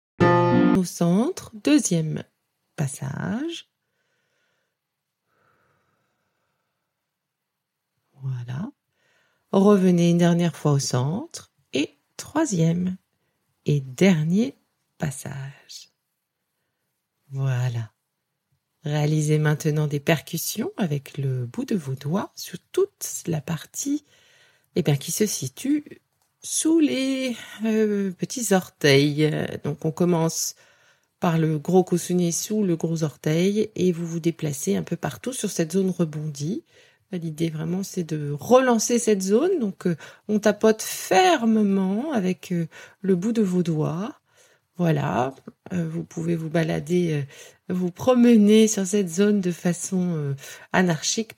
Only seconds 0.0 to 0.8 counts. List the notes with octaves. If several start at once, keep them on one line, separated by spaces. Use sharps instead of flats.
B2 F3
F#3 B3 D4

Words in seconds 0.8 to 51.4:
au centre. Deuxième passage. Voilà. Revenez une dernière fois au centre. Et troisième et dernier passage. Voilà. Réalisez maintenant des percussions avec le bout de vos doigts sur toute la partie eh bien, qui se situe sous les euh, petits orteils. Donc on commence par le gros coussonnier sous le gros orteil et vous vous déplacez un peu partout sur cette zone rebondie. L'idée vraiment c'est de relancer cette zone. Donc euh, on tapote fermement avec euh, le bout de vos doigts. Voilà, vous pouvez vous balader, vous promener sur cette zone de façon anarchique,